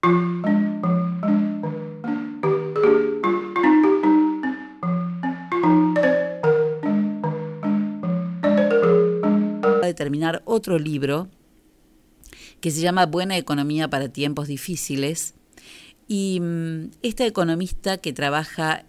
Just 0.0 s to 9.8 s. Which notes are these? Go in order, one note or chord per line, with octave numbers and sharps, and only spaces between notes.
F3 F4
G#3 D4
F3
G#3
D4
D#3
A#3 D4
D#3 G4
G#4
A#3 D4 G4
G3 F4
F4
C4 D#4
G4
G3 D#4
C4
F3
C4
F4
F3 D#4
D5
C4 C5
D#3 A#4
G#3 D4
D#3
G#3 D4
F3
G#3 D4 D5
C5
A#4
F3 G#4
G#3 D4
G3 A#4